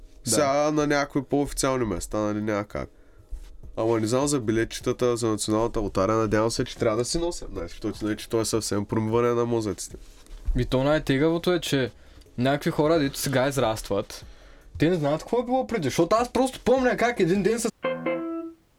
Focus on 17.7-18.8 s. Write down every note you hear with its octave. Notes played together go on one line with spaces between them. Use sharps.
E2 C5
E4 C5